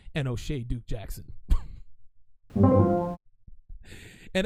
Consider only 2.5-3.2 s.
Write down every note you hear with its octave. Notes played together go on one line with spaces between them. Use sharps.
G2
C4
G2
F3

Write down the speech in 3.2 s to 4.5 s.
and